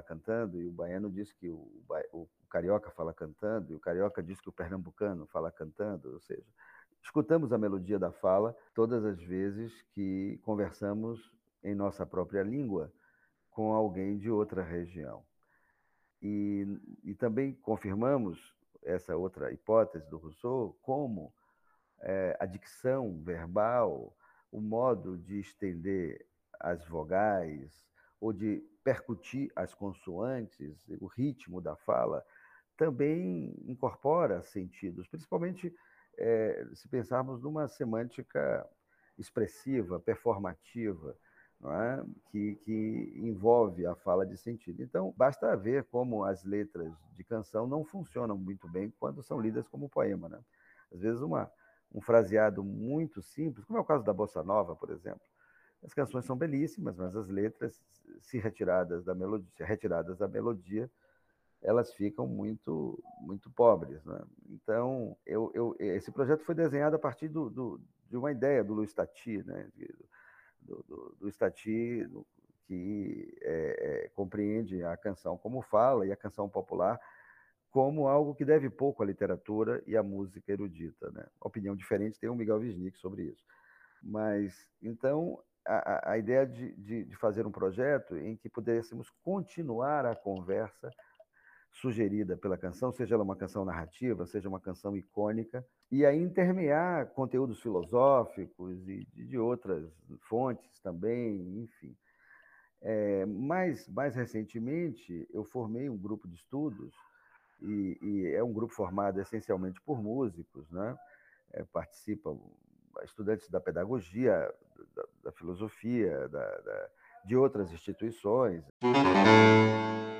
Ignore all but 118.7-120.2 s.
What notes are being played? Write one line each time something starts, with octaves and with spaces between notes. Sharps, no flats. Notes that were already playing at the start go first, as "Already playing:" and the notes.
B2
C#3
F#2
G2
A2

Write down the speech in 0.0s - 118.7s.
cantando, e o baiano diz que o, o, carioca fala cantando, e o carioca diz que o pernambucano fala cantando, ou seja, escutamos a melodia da fala todas as vezes que conversamos em nossa própria língua com alguém de outra região. E, e também confirmamos essa outra hipótese do Rousseau como é, a dicção verbal, o modo de estender as vogais, ou de percutir as consoantes, o ritmo da fala, também incorpora sentidos, principalmente é, se pensarmos numa semântica expressiva, performativa, é? que, que envolve a fala de sentido. Então, basta ver como as letras de canção não funcionam muito bem quando são lidas como poema. Né? Às vezes, uma, um fraseado muito simples, como é o caso da Bossa Nova, por exemplo, as canções são belíssimas, mas as letras, se retiradas da melodia, retiradas da melodia, elas ficam muito muito pobres. Né? Então, eu, eu, esse projeto foi desenhado a partir do, do, de uma ideia do Luiz Tati, né? do, do, do que é, é, compreende a canção como fala e a canção popular como algo que deve pouco à literatura e à música erudita. Né? Opinião diferente tem o Miguel Wisnik sobre isso. Mas, então, a, a ideia de, de, de, fazer um projeto em que pudéssemos continuar a conversa sugerida pela canção, seja ela uma canção narrativa, seja uma canção icônica, e aí intermear conteúdos filosóficos e de, outras fontes também, enfim. É, mais, mais recentemente, eu formei um grupo de estudos, e, e é um grupo formado essencialmente por músicos, né? É, participam estudantes da pedagogia, da, da filosofia, da, da, de outras instituições.